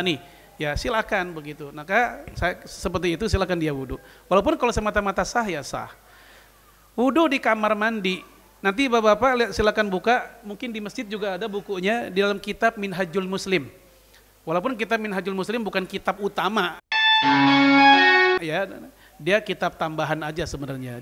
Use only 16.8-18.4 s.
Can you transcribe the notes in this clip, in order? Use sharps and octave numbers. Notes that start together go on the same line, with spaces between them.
A5
C#3
C#4
G#5
F#4